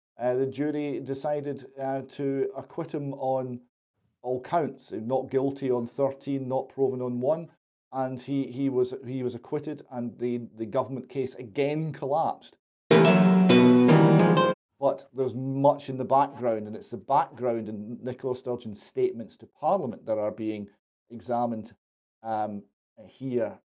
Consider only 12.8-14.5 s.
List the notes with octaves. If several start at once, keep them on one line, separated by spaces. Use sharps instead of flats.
E3 A3 A#3 G4 A#4 B4
F#3 E5
B2 F#4 B4
D#3 E3 F#3 G3 A#3
F3 G#3
C5